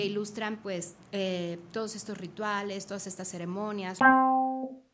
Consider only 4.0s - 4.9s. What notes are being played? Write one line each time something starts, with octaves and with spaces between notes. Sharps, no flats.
C4